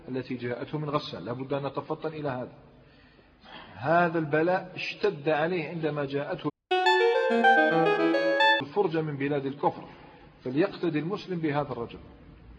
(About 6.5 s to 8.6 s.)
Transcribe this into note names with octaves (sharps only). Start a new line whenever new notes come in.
F#4
A5
A#4
C5
A#3
G5
D#4
E3
G#4
E4
C#5
A5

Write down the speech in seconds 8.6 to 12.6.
الفرجة من بلاد الكفر فليقتدي المسلم بهذا الرجل.